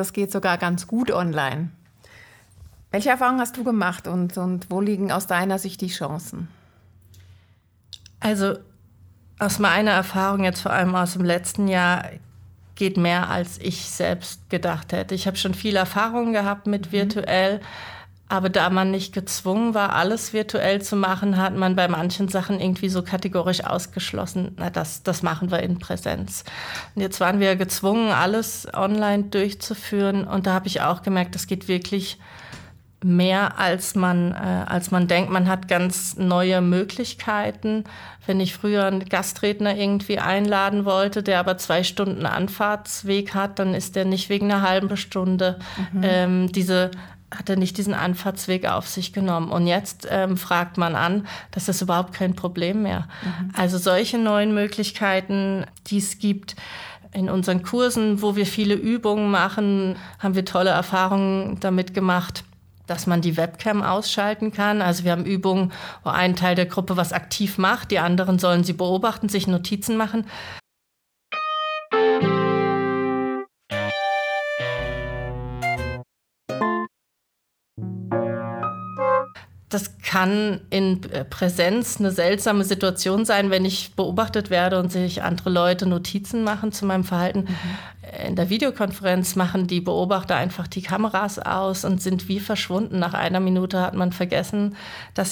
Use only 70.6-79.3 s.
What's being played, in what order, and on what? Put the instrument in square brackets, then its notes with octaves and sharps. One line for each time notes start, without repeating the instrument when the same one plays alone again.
[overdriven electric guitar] D#5
[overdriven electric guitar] C4 A5 [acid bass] A4
[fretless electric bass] A2 E3 G3 [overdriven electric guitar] C4 [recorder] G4
[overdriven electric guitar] G#2 [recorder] D5
[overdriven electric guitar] G5
B2
[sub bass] G#1
[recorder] F5
[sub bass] D#2 [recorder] C5
[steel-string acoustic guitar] C3 D#5
[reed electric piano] A3 C6 A6 [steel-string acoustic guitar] F4
[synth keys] A2 F#3
[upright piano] A#2 C#5
D#6
[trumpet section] C#4 C5